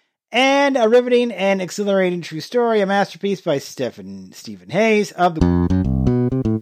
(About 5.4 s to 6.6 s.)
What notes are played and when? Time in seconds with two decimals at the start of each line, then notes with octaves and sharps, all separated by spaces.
5.41 F2
5.70 F#2
5.84 C2
6.07 B2
6.32 C3
6.45 A2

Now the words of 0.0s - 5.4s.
And a riveting and exhilarating true story, a masterpiece by Stephen Stephen Hayes of the